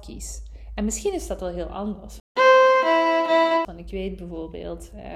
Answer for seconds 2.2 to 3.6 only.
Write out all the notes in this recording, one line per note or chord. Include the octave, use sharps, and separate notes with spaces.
C5
E4
E4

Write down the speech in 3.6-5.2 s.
Want ik weet bijvoorbeeld,